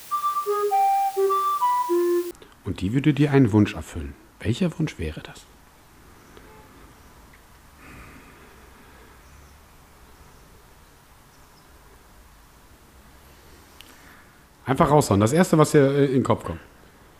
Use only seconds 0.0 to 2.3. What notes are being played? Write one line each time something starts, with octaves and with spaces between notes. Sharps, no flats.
D6
G#4
G5
G4
D6
B5
F4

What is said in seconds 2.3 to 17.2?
und die würde dir einen Wunsch erfüllen. Welcher Wunsch wäre das? Einfach raushauen. Das erste, was dir äh, in den Kopf kommt.